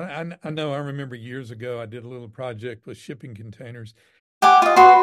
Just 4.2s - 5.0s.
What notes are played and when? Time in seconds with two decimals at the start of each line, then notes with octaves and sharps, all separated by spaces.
4.42 G4 F#5 G#5 D6
4.62 F4 D#5
4.76 F#4 B4 C6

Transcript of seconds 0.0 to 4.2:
I, I know i remember years ago i did a little project with shipping containers